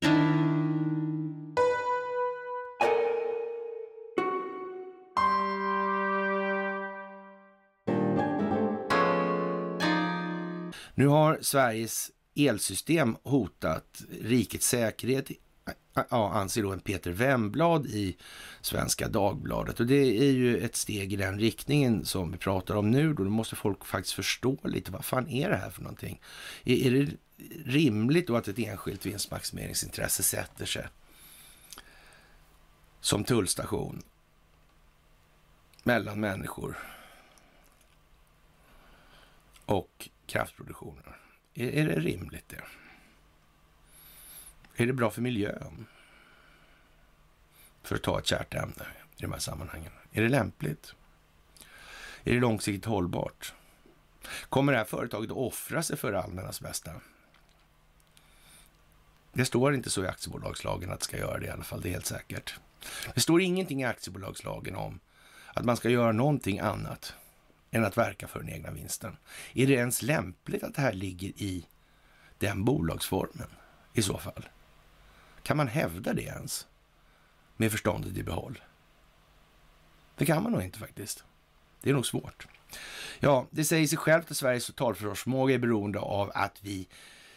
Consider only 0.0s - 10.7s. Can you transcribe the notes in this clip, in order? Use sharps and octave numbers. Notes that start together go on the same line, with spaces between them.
D#3 D4 E4 A#4
B4
A4 A#4 C5 D5 D#5 G#5
F#4
G3 G4 C6
A#2 D#3 G3 D4
D4 G4 D5 G#5
F#2 G#3 E4 A#4
A3 C4 G4
F3 G#3 A3 B3 C#4
F3 D#4 D5 G#5